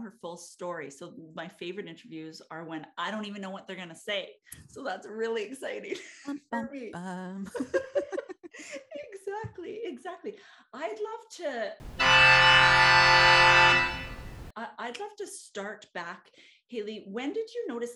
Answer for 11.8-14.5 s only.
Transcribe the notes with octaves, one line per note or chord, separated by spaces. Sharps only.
C3 F3 A5 B5 E6 F#6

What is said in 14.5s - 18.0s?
I'd love to start back, Hailey. When did you notice?